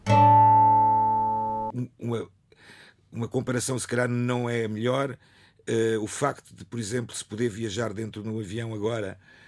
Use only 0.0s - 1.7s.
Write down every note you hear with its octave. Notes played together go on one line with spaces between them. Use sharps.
A2 D4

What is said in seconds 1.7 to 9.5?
uma, uma comparação, se calhar não é a melhor. Uh, o facto de, por exemplo, se poder viajar dentro de um avião agora